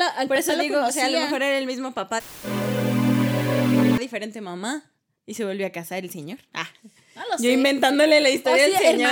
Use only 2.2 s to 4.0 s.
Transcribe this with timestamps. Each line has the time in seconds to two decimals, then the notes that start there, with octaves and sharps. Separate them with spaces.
2.42 B2 G#3 B3 D4 C5 D5
3.13 B4 C#5
3.48 A4 B4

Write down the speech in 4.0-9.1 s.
diferente mamá. Y se volvió a casar el señor. Ah, no lo yo inventándole la O historia sea, del señor.